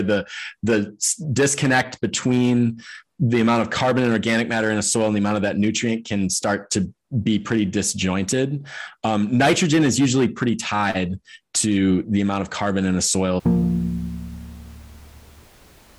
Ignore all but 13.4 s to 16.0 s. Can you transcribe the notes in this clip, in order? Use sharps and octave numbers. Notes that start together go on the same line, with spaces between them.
D1 F3 A#3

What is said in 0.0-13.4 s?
the the disconnect between the amount of carbon and organic matter in a soil and the amount of that nutrient can start to be pretty disjointed. Um, nitrogen is usually pretty tied to the amount of carbon in a soil.